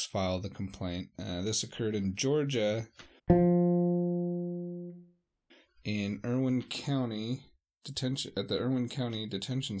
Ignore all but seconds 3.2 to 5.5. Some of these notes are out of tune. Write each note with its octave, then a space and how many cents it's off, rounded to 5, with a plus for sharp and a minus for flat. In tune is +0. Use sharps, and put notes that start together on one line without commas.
F3 +5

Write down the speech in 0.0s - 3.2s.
file the complaint. Uh, this occurred in Georgia,